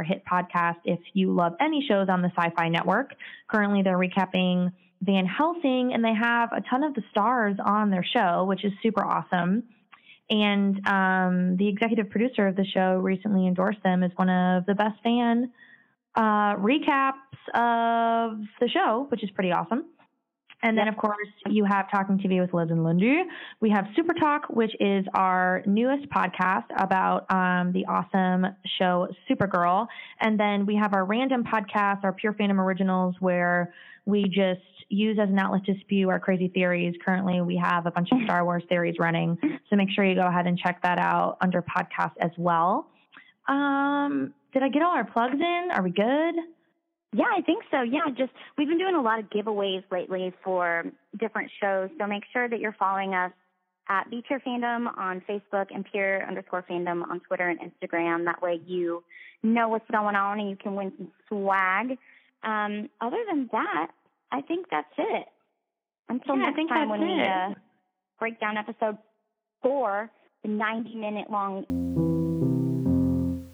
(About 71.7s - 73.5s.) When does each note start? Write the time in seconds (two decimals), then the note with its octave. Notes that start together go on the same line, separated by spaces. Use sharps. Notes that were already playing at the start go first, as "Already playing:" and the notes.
Already playing: F2
71.96 E3
72.41 C3
72.85 F2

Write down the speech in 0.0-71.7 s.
hit podcast. If you love any shows on the Sci Fi Network, currently they're recapping Van Helsing, and they have a ton of the stars on their show, which is super awesome. And um, the executive producer of the show recently endorsed them as one of the best fan uh, recaps of the show, which is pretty awesome. And then, of course, you have Talking TV with Liz and Lindy. We have Super Talk, which is our newest podcast about um, the awesome show Supergirl. And then we have our random podcast, our Pure Fandom Originals, where we just use as an outlet to spew our crazy theories. Currently, we have a bunch of Star Wars theories running. So make sure you go ahead and check that out under podcast as well. Um, did I get all our plugs in? Are we good? Yeah, I think so. Yeah, just we've been doing a lot of giveaways lately for different shows. So make sure that you're following us at Be Pure Fandom on Facebook and Pure underscore Fandom on Twitter and Instagram. That way you know what's going on and you can win some swag. Um, other than that, I think that's it. Until yeah, next time when it. we uh, break down episode four, the 90 minute long